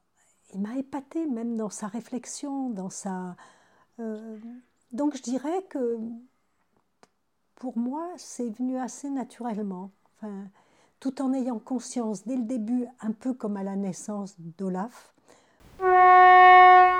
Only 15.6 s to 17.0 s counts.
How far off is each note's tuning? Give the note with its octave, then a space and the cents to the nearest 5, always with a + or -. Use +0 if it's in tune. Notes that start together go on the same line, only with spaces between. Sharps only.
F#4 -20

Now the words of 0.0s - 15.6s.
il m'a épaté même dans sa réflexion, dans sa... Euh, donc je dirais que pour moi, c'est venu assez naturellement, enfin, tout en ayant conscience dès le début, un peu comme à la naissance d'Olaf,